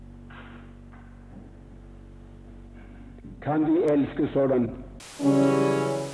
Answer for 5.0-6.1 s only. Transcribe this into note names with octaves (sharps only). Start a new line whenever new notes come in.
C#3 E3 F#3 G3 C#4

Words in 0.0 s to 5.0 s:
Kan vi elske sådan